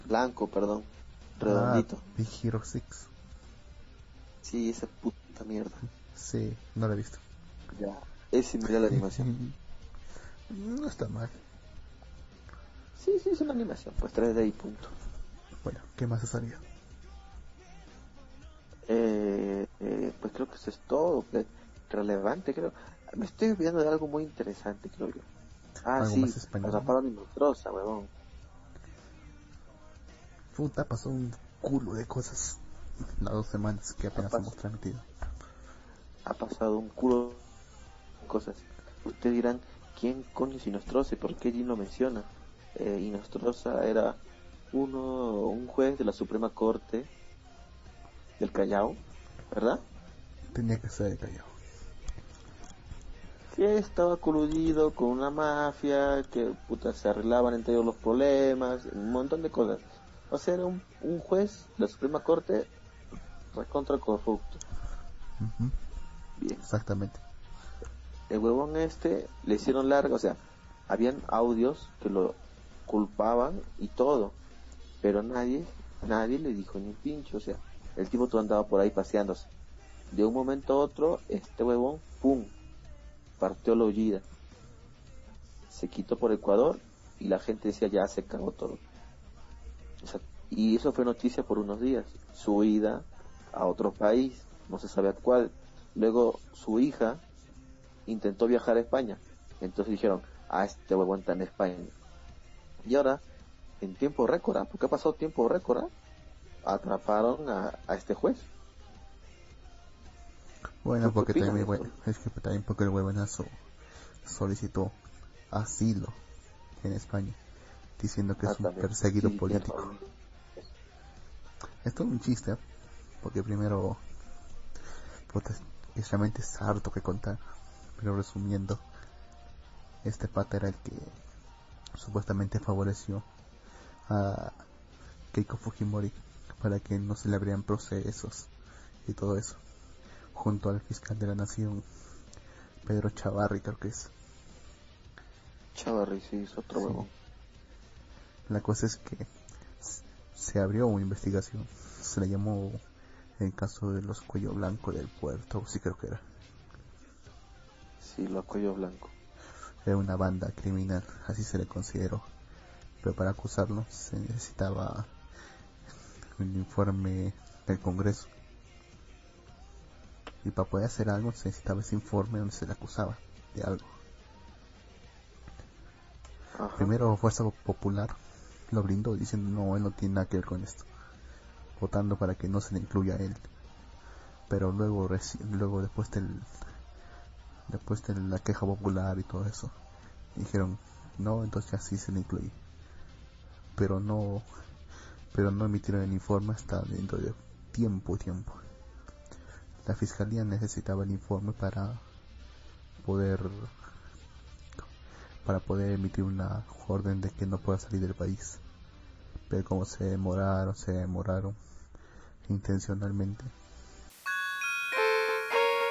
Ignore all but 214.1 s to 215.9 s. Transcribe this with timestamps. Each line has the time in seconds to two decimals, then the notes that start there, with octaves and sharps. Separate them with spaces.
214.26 C#6 F#6 G#6
214.61 F6 D#7
214.92 A4 C5 A#6 D7
215.50 A#4 C#5 C7 D#7